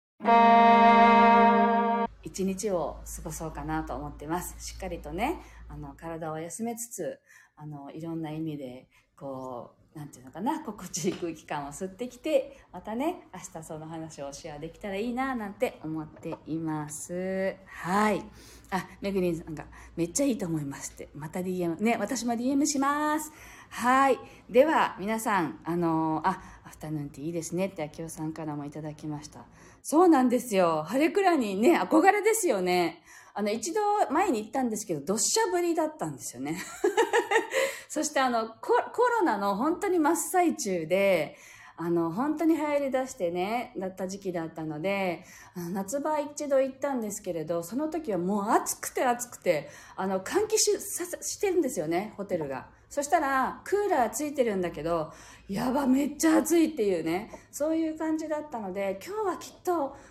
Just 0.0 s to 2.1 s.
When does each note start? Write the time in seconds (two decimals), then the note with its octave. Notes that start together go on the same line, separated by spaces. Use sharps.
0.24 G#3 A#3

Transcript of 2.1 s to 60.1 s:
一日を過ごそうかなと思ってます。しっかりとねあの体を休めつつあのいろんな意味でこうなんていうのかな心地いい空気感を吸ってきてまたね明日その話をシェアできたらいいななんて思っています。はい。あめぐりんさんがめっちゃいいと思いますって。また DM ね私も DM します。はい。では皆さんあのあアフタヌーンティーいいですねって秋夫さんからもいただきました。そうなんですよ。晴れ倉にね憧れですよね。あの一度前に行ったんですけどどっしゃぶりだったんですよね。そしてあのコロナの本当に真っ最中で、あの、本当に流行り出してね、だった時期だったので、夏場一度行ったんですけれど、その時はもう暑くて暑くて、あの、換気ししてるんですよね、ホテルが。そしたら、クーラーついてるんだけど、やば、めっちゃ暑いっていうね、そういう感じだったので、今日はきっと、